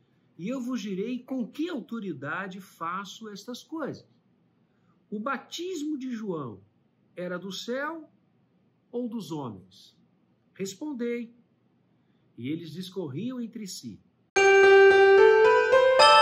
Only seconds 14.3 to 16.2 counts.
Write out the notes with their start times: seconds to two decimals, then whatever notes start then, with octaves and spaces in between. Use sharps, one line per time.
14.36 G4 G6 D7 F7
14.63 G4
14.91 G4
15.18 A4
15.44 B4
15.72 C5
15.99 D5 A5 E6 A6 E7 G7